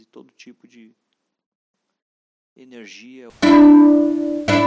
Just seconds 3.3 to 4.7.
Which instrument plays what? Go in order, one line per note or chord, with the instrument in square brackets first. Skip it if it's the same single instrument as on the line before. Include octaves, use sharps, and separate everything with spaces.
[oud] D4 E4
D4 E4